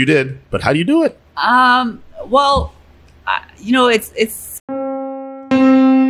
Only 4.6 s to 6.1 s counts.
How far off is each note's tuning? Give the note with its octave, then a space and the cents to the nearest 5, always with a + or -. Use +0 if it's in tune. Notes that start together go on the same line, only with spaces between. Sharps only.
C4 +45
C4 +10